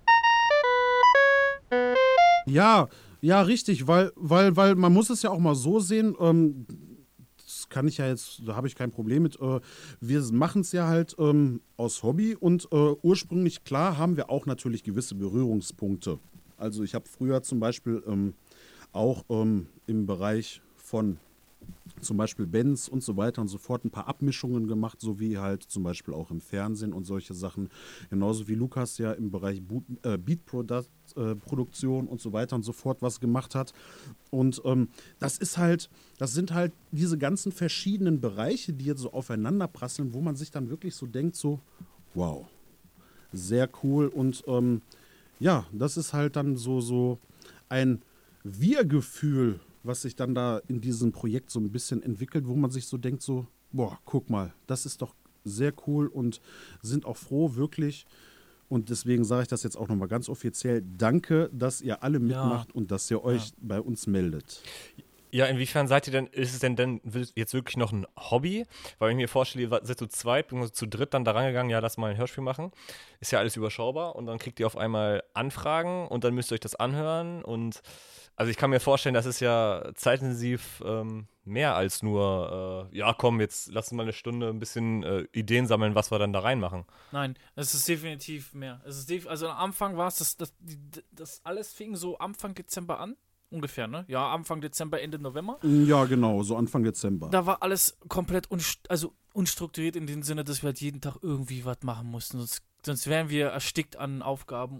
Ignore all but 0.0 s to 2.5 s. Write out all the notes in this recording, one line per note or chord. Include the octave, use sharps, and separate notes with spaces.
A#5
A#5
D5
B4
B5
C#5
B3
C5
F5